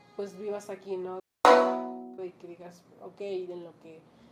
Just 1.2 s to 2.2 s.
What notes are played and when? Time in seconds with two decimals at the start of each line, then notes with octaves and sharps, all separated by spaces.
1.45 F#3 B3 E4